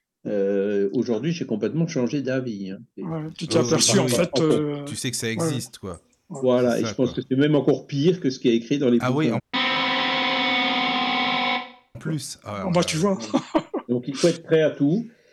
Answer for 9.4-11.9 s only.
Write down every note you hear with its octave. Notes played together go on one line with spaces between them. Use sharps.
B3 C4